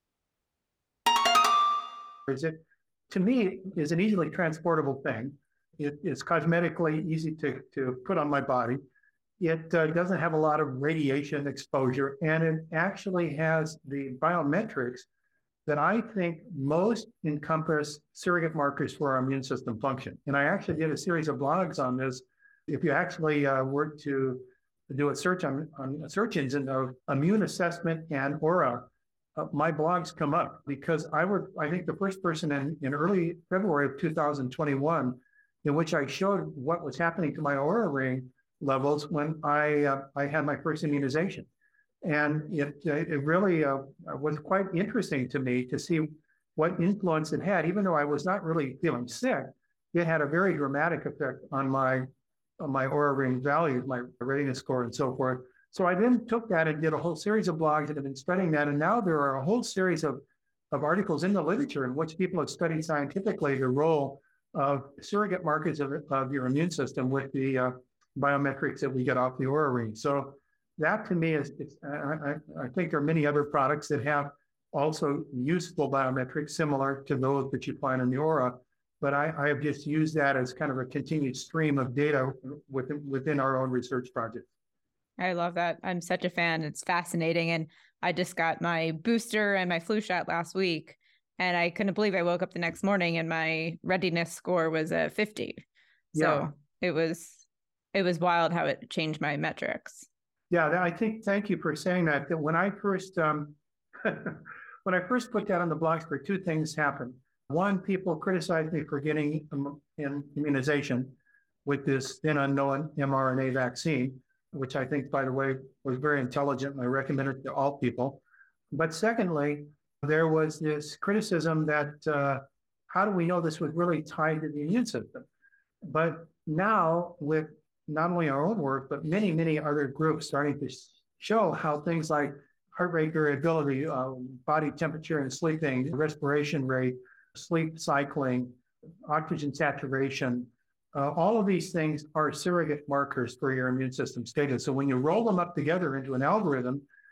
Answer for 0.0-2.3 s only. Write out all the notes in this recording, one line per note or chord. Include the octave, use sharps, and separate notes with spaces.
A#5
C#6
F5
D#6
D6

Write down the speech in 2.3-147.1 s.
it is it, to me, is an easily transportable thing. It is cosmetically easy to, to put on my body. It uh, doesn't have a lot of radiation exposure, and it actually has the biometrics that I think most encompass surrogate markers for our immune system function. And I actually did a series of blogs on this. If you actually uh, were to do a search on, on a search engine of immune assessment and Oura, uh, my blogs come up because I were, I think, the first person in, in early February of 2021 in which I showed what was happening to my Oura ring levels when I uh, I had my first immunization, and it uh, it really uh, was quite interesting to me to see what influence it had. Even though I was not really feeling sick, it had a very dramatic effect on my on my Oura ring values, my readiness score, and so forth. So I then took that and did a whole series of blogs and have been studying that, and now there are a whole series of of articles in the literature in which people have studied scientifically the role of surrogate markers of, of your immune system with the uh, biometrics that we get off the Oura ring. So that to me is, I, I, I, think there are many other products that have also useful biometrics similar to those that you find in the Oura. But I, I have just used that as kind of a continued stream of data within, within our own research project. I love that. I'm such a fan. It's fascinating. And I just got my booster and my flu shot last week. And I couldn't believe I woke up the next morning and my readiness score was a 50. So yeah. it was it was wild how it changed my metrics. Yeah, I think thank you for saying that. That when I first um, when I first put that on the blog script, two things happened. One, people criticized me for getting an immunization with this then unknown mRNA vaccine, which I think, by the way, was very intelligent and I recommend it to all people. But secondly, there was this criticism that uh, how do we know this was really tied to the immune system? But now, with not only our own work, but many, many other groups starting to show how things like heart rate variability, uh, body temperature and sleeping, respiration rate, sleep cycling, oxygen saturation, uh, all of these things are surrogate markers for your immune system status. So when you roll them up together into an algorithm,